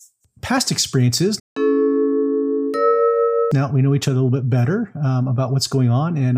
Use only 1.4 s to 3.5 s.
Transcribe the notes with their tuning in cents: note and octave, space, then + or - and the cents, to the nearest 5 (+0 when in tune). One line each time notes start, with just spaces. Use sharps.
C#4 +0 E4 +0 A4 -35
A#4 +0 C#5 +40 E6 -25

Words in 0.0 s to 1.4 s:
past experiences.